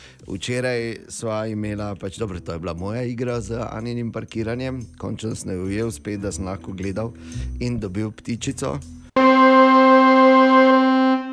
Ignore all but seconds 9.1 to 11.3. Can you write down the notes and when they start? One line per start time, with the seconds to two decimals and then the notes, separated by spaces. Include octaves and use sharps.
9.16 C4 C5